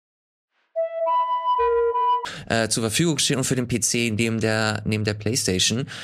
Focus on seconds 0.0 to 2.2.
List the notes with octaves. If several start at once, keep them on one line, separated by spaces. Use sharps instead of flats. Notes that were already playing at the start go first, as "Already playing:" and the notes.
E5
B5
A#4
B5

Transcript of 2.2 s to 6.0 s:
äh, zur Verfügung stehen und für den PC neben der neben der PlayStation.